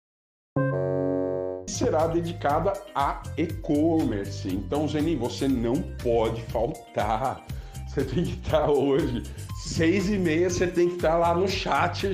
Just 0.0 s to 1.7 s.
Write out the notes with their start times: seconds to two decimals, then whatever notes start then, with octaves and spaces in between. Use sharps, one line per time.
0.56 C#3 C5
0.72 F#2